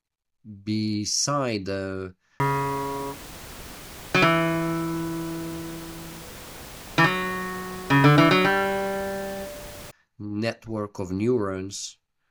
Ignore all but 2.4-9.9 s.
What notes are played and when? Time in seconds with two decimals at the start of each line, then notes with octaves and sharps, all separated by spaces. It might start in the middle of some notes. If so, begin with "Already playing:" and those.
Already playing: C#3
4.14 F#3
4.22 E3
6.98 E3
7.04 F#3
7.90 C#3
8.04 D3
8.18 E3
8.31 F#3
8.45 G3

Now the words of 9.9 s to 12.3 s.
network of neurons